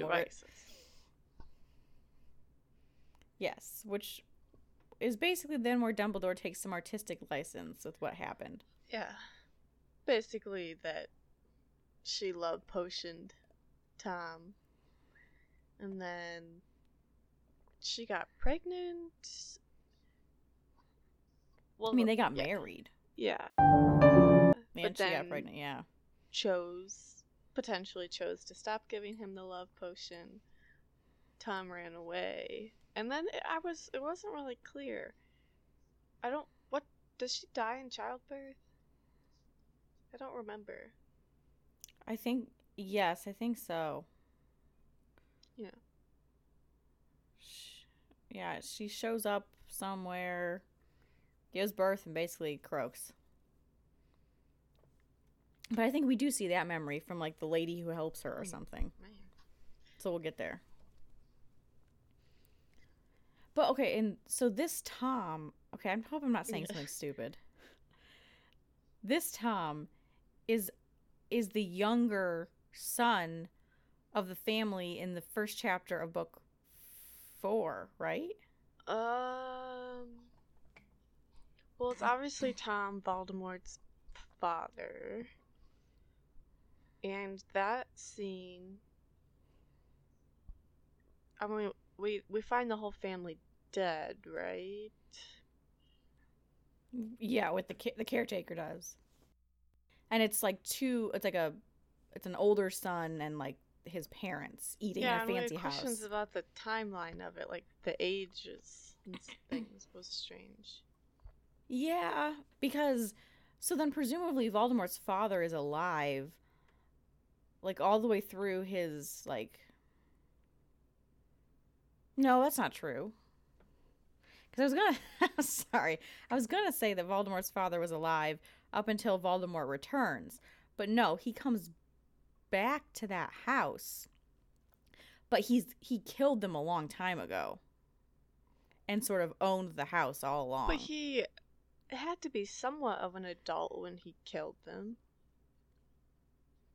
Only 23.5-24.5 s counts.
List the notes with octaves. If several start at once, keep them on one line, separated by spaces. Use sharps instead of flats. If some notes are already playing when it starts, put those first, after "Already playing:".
G1 G5
D3
D2
C#3 D5
F3
C#3